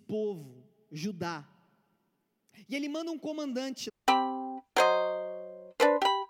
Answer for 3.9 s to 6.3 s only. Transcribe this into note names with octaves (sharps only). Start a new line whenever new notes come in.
C4 G4 B5
F#3 C5 D#5
D4 B4 C5
G4 B5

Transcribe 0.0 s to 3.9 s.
povo, Judá. E ele manda um comandante